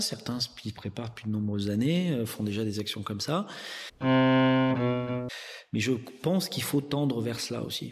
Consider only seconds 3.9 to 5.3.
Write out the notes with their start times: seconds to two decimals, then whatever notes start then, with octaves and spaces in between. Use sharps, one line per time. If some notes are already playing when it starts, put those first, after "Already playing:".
4.02 C3
4.77 B2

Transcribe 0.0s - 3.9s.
Certains s'y préparent depuis de nombreuses années, font déjà des actions comme ça.